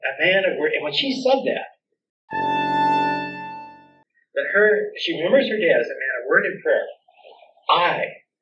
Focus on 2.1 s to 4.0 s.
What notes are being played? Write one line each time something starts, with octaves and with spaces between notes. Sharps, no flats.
F#1 D4 A5